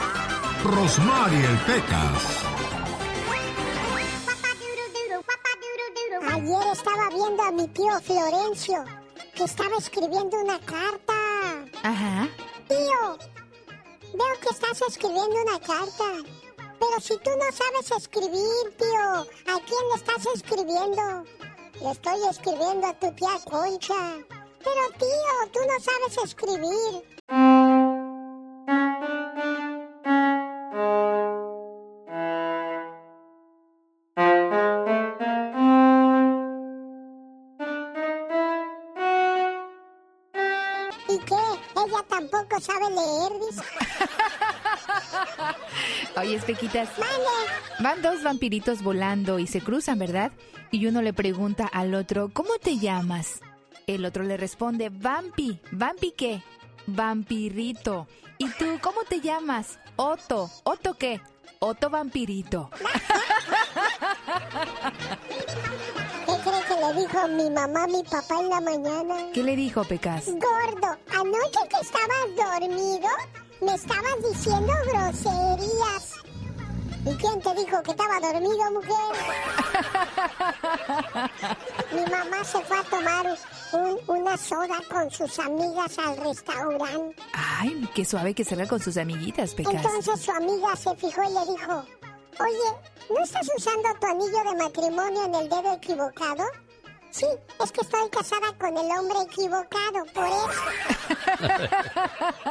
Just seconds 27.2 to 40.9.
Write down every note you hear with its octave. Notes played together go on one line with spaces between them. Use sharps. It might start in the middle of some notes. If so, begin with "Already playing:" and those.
C4
C#4
D4
D4
C#4
G#3
E3
F3
G#3
A3
A#3
C4
D4
D#4
E4
F#4
G4